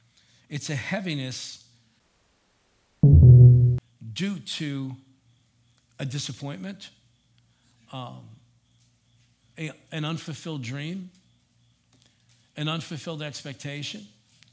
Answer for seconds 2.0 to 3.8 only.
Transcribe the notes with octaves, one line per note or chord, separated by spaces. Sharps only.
C#3
E2
B2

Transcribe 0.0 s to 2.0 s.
It's a heaviness